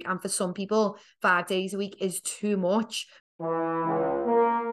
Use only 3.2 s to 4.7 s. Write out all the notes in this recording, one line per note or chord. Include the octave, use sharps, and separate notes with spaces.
E3
C#2
A#3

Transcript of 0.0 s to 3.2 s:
And for some people, five days a week is too much.